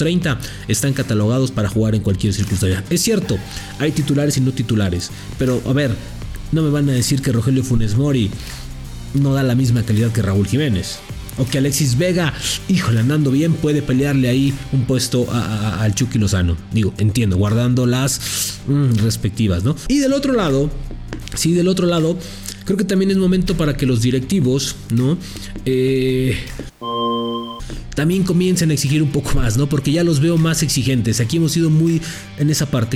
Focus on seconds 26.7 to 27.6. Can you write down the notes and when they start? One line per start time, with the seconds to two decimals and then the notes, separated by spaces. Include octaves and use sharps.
26.81 A#2 C6